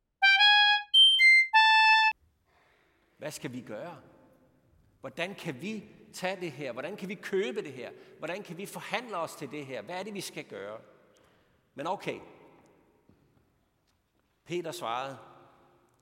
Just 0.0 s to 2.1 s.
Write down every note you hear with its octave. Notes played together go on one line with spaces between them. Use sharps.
G5
G#5
G7
C7
A5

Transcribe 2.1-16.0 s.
Hvad skal vi gøre? Hvordan kan vi tage det her? Hvordan kan vi købe det her? Hvordan kan vi forhandle os til det her? Hvad er det, vi skal gøre? Men okay. Peter svarede,